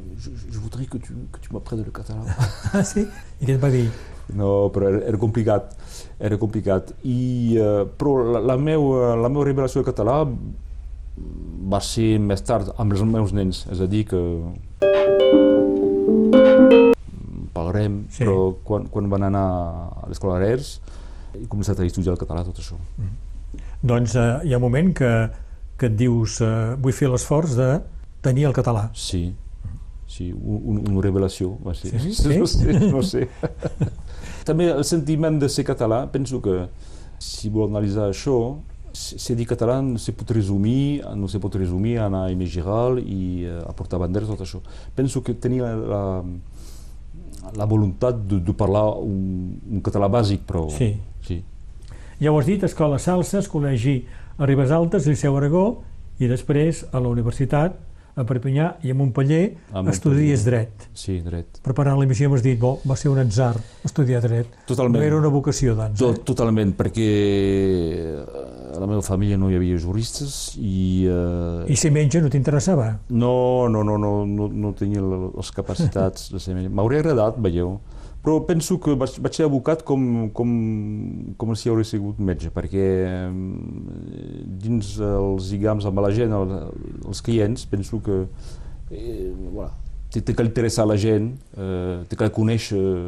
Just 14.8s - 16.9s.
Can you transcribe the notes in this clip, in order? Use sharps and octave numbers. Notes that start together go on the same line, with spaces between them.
G4 D5
G4
C5
D4
G4
G4
A3
C4 C5
C4
A#4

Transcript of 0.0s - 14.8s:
je, je voudrais que tu, que tu m'apprennes le català. Ah, sí? I què et va dir? No, però era, era complicat, era complicat. I, eh, però la, la, meva, la meva revelació de català va ser més tard amb els meus nens, és a dir, que